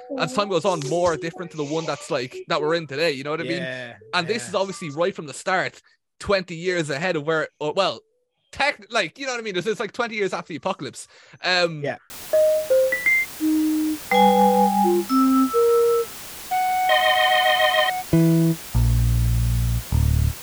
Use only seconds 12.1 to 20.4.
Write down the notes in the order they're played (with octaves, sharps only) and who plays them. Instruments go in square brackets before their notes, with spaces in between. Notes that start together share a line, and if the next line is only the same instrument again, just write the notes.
[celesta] D#5
C5
B6
C7
[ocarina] D#4
[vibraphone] G3 G#5 [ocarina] B4
[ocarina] F4
[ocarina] C4 [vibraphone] E6
[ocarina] A#4
[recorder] F#5
[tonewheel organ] D#5 C6
[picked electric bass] E3
A#1
D1